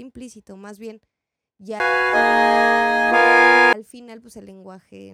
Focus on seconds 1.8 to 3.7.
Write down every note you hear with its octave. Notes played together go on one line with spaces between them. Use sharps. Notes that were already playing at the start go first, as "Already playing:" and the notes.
Already playing: F#4 B4 F5 G#5
A#3 D#4 G#4 D#5 G#5
B3 F4 A#4 F5 G#5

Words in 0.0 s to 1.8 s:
implícito, más bien ya